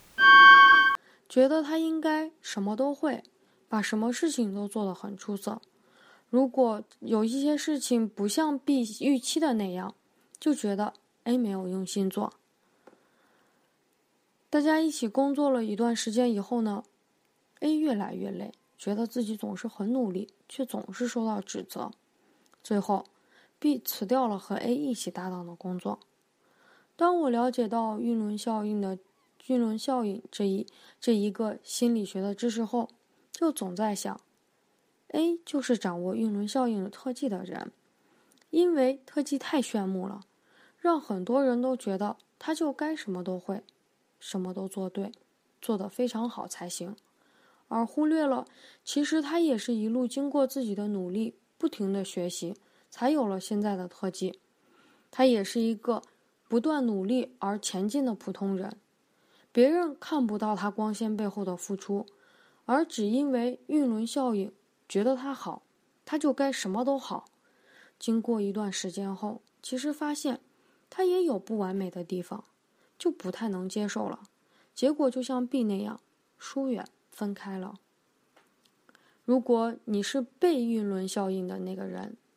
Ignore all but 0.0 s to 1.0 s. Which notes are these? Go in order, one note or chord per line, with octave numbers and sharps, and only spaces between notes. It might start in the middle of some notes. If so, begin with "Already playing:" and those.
C#6 G6